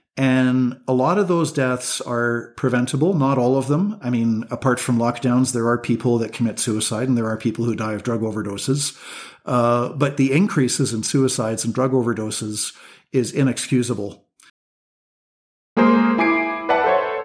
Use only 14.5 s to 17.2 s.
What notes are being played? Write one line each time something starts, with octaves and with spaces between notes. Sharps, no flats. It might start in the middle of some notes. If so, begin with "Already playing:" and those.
G#3 A#3 G#4 A#4 C5
E4 G#5 D6 C7 D7
B4 D5 E5 F#5 A5
A4 C5 C#5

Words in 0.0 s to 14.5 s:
And a lot of those deaths are preventable, not all of them. I mean, apart from lockdowns, there are people that commit suicide and there are people who die of drug overdoses. Uh, but the increases in suicides and drug overdoses is inexcusable.